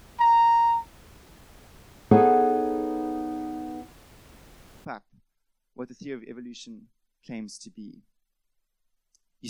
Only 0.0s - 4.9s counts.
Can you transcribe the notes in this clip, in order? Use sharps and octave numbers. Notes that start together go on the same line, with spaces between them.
A#5
B3 D#4 G#4 A4 C#5